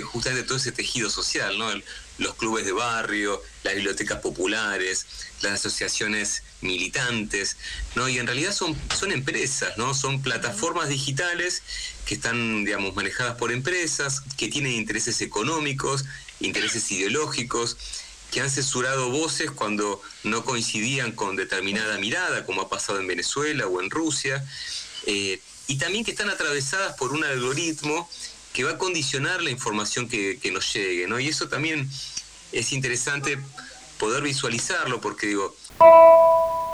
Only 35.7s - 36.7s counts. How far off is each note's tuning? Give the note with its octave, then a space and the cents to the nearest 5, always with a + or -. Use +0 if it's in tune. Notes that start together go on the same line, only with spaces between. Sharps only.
E5 +0 B5 +0